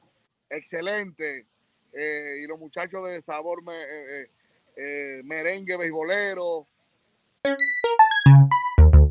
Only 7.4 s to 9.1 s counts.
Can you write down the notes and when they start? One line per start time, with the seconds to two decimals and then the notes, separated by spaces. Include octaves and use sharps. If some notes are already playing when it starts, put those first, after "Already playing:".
7.45 C#4
7.59 B6
7.84 A#4
7.99 A5
8.11 G#6
8.26 C#3
8.51 B5
8.78 D#2
8.93 D2